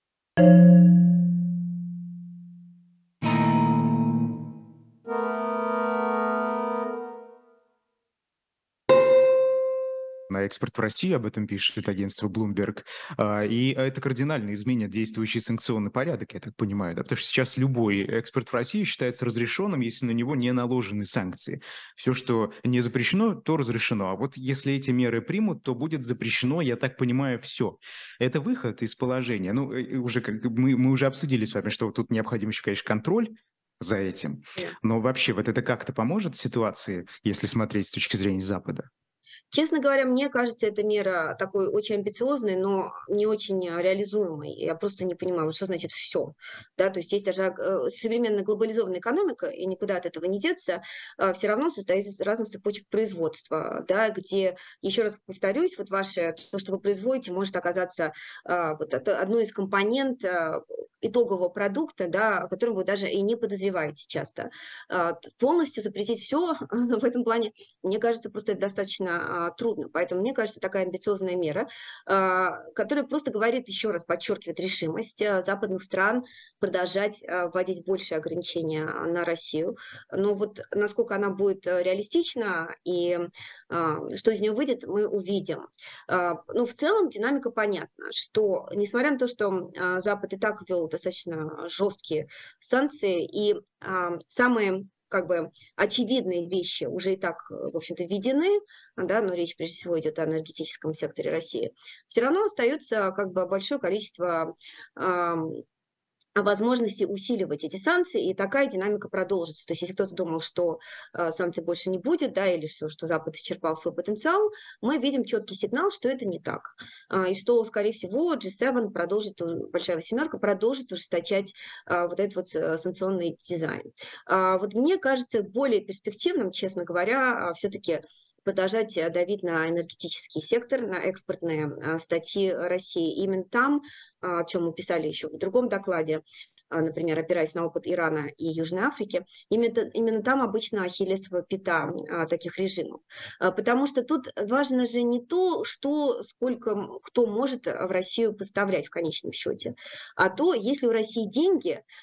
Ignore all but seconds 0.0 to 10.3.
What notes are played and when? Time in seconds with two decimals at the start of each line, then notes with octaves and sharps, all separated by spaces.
0.37 F3 D#4 C5 C#5
3.22 A#2 D#3 A3 E4 D#5 A#5
5.07 A3 B3 A#4
8.89 C5